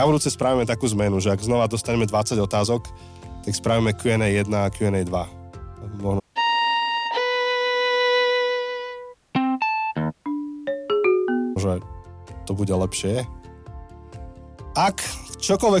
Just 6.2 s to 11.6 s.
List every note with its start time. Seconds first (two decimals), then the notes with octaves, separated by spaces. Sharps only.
6.37 A#5
7.13 B4
9.36 C4
9.62 A5
9.97 D#2
10.26 D4
10.67 C#5
10.90 G#4
11.04 F#4
11.28 B3